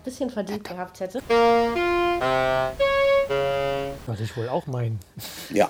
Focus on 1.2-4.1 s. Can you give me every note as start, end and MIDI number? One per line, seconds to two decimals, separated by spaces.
1.30 1.72 58
1.76 2.15 65
2.21 2.68 48
2.81 3.20 73
3.30 3.92 49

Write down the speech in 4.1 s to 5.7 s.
Würde ich wohl auch meinen. ja.